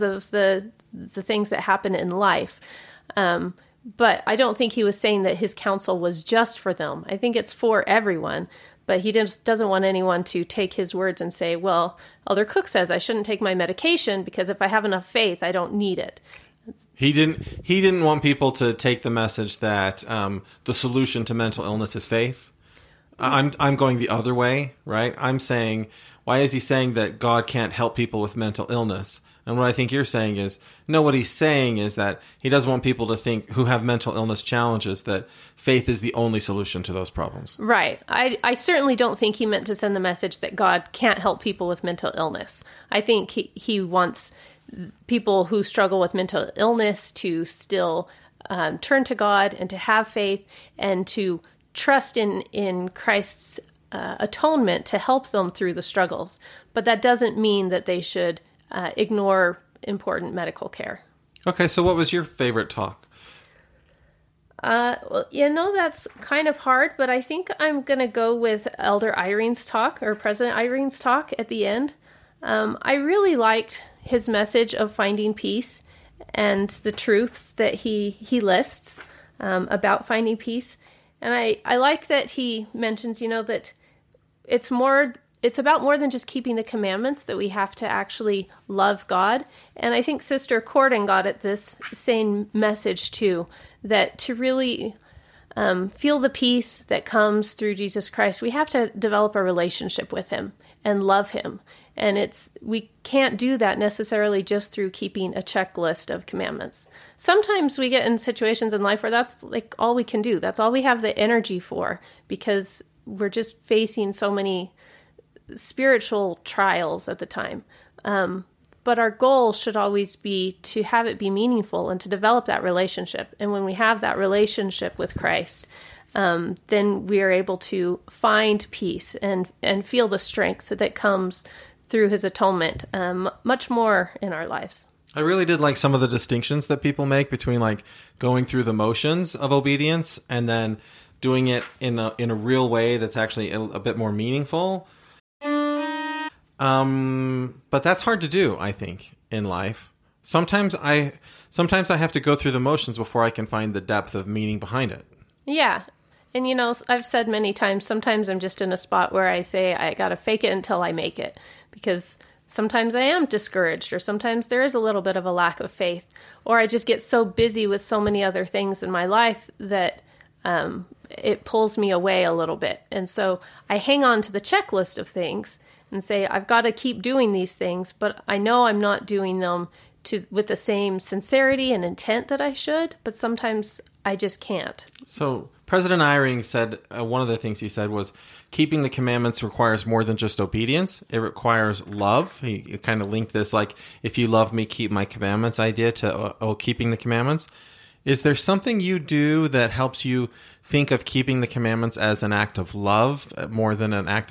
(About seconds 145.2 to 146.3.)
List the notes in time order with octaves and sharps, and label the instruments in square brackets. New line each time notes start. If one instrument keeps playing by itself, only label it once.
[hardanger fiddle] D4
D#4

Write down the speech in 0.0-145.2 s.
of the the things that happen in life. Um, but I don't think he was saying that his counsel was just for them. I think it's for everyone. But he just doesn't want anyone to take his words and say, well, Elder Cook says I shouldn't take my medication because if I have enough faith, I don't need it. He didn't. He didn't want people to take the message that um, the solution to mental illness is faith. I'm I'm going the other way, right? I'm saying, why is he saying that God can't help people with mental illness? And what I think you're saying is, no, what he's saying is that he doesn't want people to think who have mental illness challenges that faith is the only solution to those problems. Right. I, I certainly don't think he meant to send the message that God can't help people with mental illness. I think he, he wants people who struggle with mental illness to still um, turn to God and to have faith and to trust in, in Christ's uh, atonement to help them through the struggles. But that doesn't mean that they should uh, ignore important medical care. Okay, so what was your favorite talk? Uh, well, you know, that's kind of hard, but I think I'm going to go with Elder Eyring's talk or President Eyring's talk at the end. Um, I really liked his message of finding peace and the truths that he, he lists um, about finding peace. And I, I like that he mentions, you know, that it's more it's about more than just keeping the commandments that we have to actually love God. And I think Sister Cordon got at this same message too that to really um, feel the peace that comes through Jesus Christ, we have to develop a relationship with Him and love Him. And it's we can't do that necessarily just through keeping a checklist of commandments. Sometimes we get in situations in life where that's like all we can do. That's all we have the energy for because we're just facing so many spiritual trials at the time. Um, but our goal should always be to have it be meaningful and to develop that relationship. And when we have that relationship with Christ, um, then we are able to find peace and and feel the strength that comes through His atonement um, much more in our lives. I really did like some of the distinctions that people make between like going through the motions of obedience and then doing it in a in a real way that's actually a, a bit more meaningful.